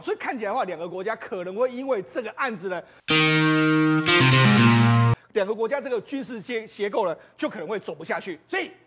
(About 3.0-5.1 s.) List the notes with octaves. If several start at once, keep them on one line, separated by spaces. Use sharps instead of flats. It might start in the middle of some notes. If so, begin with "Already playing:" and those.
D#3
F3
C3
C3
G#2
A#2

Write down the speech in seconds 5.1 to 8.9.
两个国家这个军事结结构呢，就可能会走不下去。所以